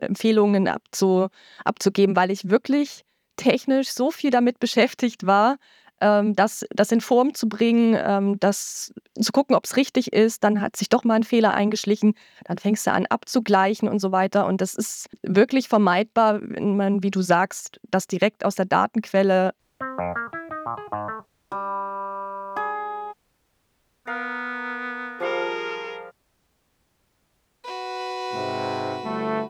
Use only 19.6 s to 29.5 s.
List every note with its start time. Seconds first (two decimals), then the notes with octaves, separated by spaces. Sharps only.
19.81 C4
19.98 F2
20.16 A#3
20.33 E4
20.51 D#4
20.66 A#2
20.77 G#4
20.92 G#2
21.08 A3
21.52 G3
22.56 G#4
24.07 B3 A#4 F5
25.20 F3 G3 G#4 A#4 F5
27.64 F#4 B4
28.34 G#2 C3
29.04 G1 A3